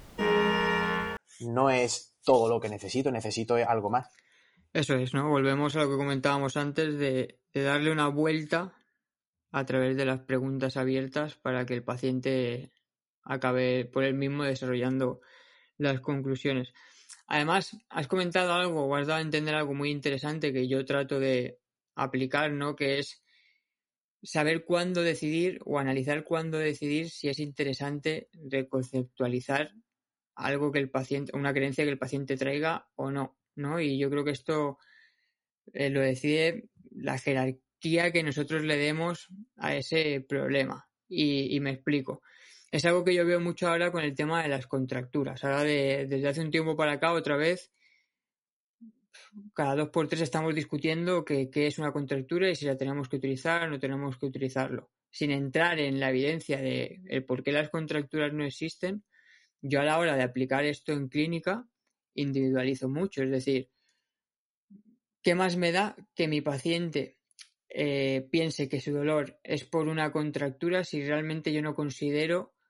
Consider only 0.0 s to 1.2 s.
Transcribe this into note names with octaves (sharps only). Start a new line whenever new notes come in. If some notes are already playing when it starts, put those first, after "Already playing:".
F2 G#3 A#4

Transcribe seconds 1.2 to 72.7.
no es todo lo que necesito, necesito algo más. Eso es, ¿no? Volvemos a lo que comentábamos antes de darle una vuelta a través de las preguntas abiertas para que el paciente acabe por él mismo desarrollando las conclusiones. Además, has comentado algo o has dado a entender algo muy interesante que yo trato de aplicar, ¿no? Que es saber cuándo decidir o analizar cuándo decidir si es interesante reconceptualizar algo que el paciente, una creencia que el paciente traiga o no, ¿no? Y yo creo que esto eh, lo decide la jerarquía que nosotros le demos a ese problema. Y, me explico. Es algo que yo veo mucho ahora con el tema de las contracturas. Ahora, de, desde hace un tiempo para acá, otra vez, cada dos por tres estamos discutiendo qué es una contractura y si la tenemos que utilizar o no tenemos que utilizarlo. Sin entrar en la evidencia de el por qué las contracturas no existen, yo a la hora de aplicar esto en clínica individualizo mucho. Es decir, ¿qué más me da que mi paciente eh, piense que su dolor es por una contractura si realmente yo no considero